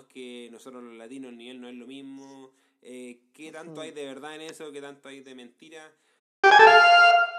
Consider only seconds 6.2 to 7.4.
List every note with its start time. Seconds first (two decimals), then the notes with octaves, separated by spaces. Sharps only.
6.44 G4
6.51 G#5
6.59 A4
6.67 F5